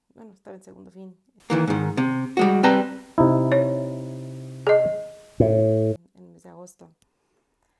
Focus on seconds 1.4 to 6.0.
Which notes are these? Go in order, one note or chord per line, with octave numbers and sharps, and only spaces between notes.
D#3 E3 A#3
G#2 D#3
C3
G3 G#3 F#4
G3 C4 B4 G5 A5 A#5
C3 D#4 E4
C#5
G#4 D#5
A2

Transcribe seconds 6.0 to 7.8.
en, el mes de agosto.